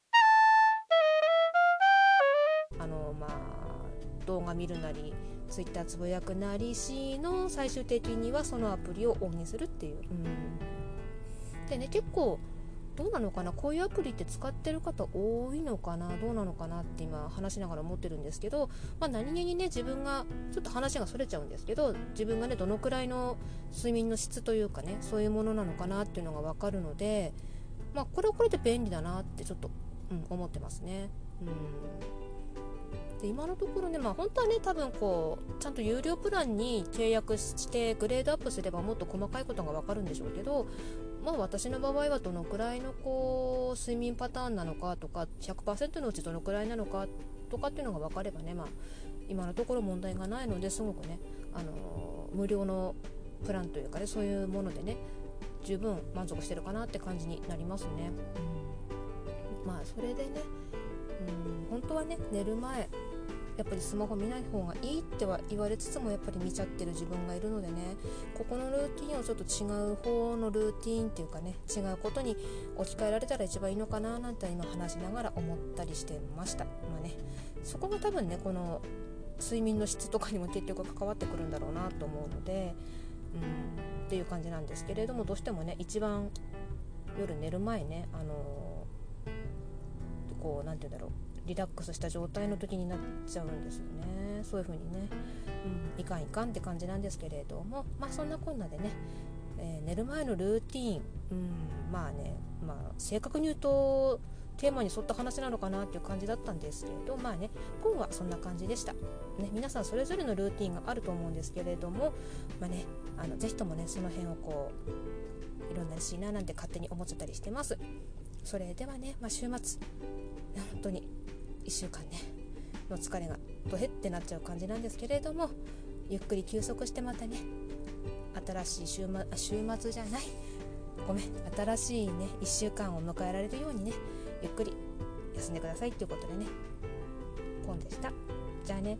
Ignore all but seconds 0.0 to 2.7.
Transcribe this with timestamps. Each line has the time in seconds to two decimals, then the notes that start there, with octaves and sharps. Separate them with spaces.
0.14 A#5
0.21 A5
0.91 E5
1.01 D#5
1.22 D#5
1.28 E5
1.54 F5
1.81 G5
2.20 C#5
2.33 D5
2.47 D#5